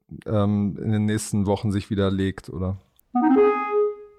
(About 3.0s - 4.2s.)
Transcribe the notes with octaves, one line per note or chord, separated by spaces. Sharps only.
B3
D#4
C4
G#4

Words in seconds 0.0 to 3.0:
ähm, in den nächsten Wochen sich wieder legt, oder?